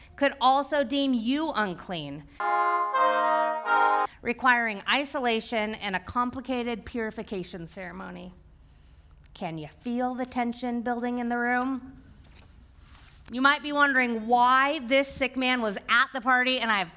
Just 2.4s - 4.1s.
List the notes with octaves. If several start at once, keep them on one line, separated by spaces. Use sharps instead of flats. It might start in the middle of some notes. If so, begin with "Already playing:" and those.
Already playing: G#3 F4
A#3 D#4 C5
G#3 C4 D#4 A#4